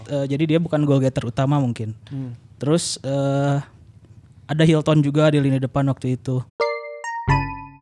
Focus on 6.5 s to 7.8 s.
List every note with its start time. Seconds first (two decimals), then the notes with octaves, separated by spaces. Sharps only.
6.60 A#4 D5 C7
7.04 A#5
7.28 G1 C#3 A5 B5 D#7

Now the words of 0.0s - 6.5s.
Eh, jadi dia bukan goal getter utama mungkin. Hmm. Terus eh, ada Hilton juga di lini depan waktu itu.